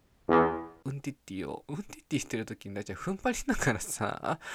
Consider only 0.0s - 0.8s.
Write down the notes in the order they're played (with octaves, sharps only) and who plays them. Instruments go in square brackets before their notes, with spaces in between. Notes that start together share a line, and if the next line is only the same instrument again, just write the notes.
[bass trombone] E2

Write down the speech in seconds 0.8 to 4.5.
うんティッティを。うんティッティしてる時に大体踏ん張りながらさ、